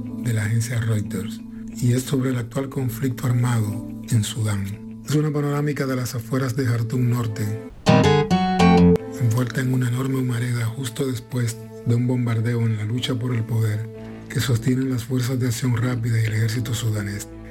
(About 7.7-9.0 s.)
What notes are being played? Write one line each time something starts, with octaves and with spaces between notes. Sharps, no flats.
A#2 D#3 G3 B3 C4 D#4
D3 G#4
F#3 F#4
F2 A3 F#4 G5
F2